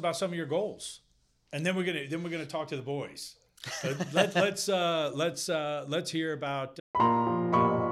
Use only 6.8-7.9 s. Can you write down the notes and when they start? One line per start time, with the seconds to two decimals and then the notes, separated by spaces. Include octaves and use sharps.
6.95 B5
6.99 A#2 A#5 C6
7.27 F3
7.53 A#2 B5 C#6